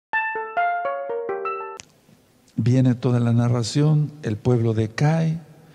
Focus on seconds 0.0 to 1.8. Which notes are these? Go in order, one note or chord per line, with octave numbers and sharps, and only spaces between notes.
A5
A4
F5
C#5
A#4
G4
E6
A5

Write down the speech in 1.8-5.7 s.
viene toda la narración, el pueblo decae,